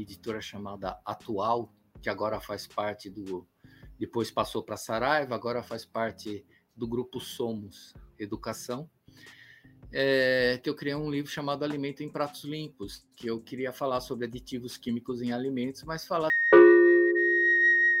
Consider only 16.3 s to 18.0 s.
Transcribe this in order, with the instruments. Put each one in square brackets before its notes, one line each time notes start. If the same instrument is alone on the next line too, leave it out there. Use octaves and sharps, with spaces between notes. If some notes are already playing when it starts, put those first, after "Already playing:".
Already playing: [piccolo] A#6
[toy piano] F4 G#4 C5
[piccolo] A#6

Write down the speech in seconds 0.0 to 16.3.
editora chamada Atual, que agora faz parte do. Depois passou para Saraiva, agora faz parte do grupo Somos Educação. É, que eu criei um livro chamado Alimento em Pratos Limpos, que eu queria falar sobre aditivos químicos em alimentos, mas falar